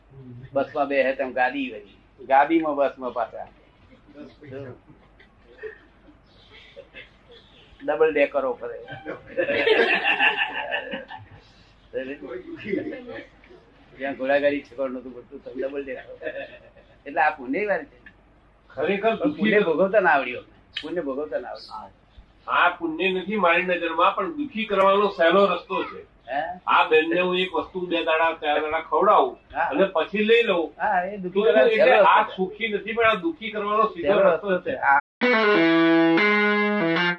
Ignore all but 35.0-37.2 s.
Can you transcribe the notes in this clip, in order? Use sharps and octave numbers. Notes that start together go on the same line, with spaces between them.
B3
A3
G#3
E3
G#3
E3
F3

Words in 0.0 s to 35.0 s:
બસમાં બે હે તેમ ગાડી વળી ગાડીમાં બસમાં પાછા. ડબલ ડેકરો કરે જ્યાં ઘોડાગાડી છકડ નતું પડતું તમે ડબલ ડેકરો એટલે આ પુણ્ય વાર છે. ખરેખર પણ પુણ્ય ભોગવતા ના આવડ્યો. પુણ્ય ભોગવતા ના આવડ્યો. આ પુણ્ય નથી મારી નજરમાં પણ દુખી કરવાનો સહેલો રસ્તો છે. આ આ બેનને હું એક વસ્તુ બે દાડા ચાર દાડા ખવડાવું અને પછી લઈ લઉં. એટલે આ સુખી નથી પણ આ દુઃખી કરવાનો સીધો રસ્તો છે.